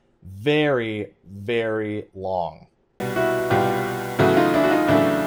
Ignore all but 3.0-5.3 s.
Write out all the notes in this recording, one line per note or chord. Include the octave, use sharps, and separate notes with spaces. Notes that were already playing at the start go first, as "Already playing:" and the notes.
Already playing: C2 B2 G3
E4 F#4
C2 B2 G3 F4 G4
E2 C#3 F#3 A3 E4 F#4
D#4 F4
D4 E4
F#4
D#4 F4
E2 C#3 F#3 A3 D4 E4